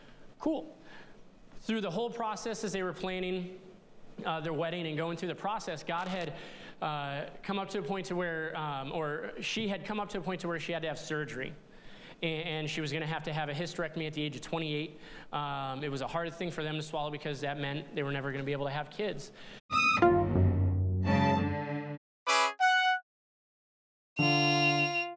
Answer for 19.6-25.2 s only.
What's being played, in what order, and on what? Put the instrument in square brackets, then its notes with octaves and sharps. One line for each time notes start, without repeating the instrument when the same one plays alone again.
[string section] D#6 E6
[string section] G1 D#2 [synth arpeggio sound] F4
[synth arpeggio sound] F#2
[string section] G#2 C#3 A5
D3
[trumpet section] C#4 G#4 B4 E5 B5 D6
F#5
[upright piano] D3 [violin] F4 F7